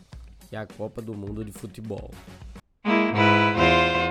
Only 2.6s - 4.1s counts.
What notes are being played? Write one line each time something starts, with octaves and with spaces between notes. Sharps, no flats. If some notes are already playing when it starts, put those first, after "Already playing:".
G#3 A#3 E4
G#2 E4 B4
E2 F4 C5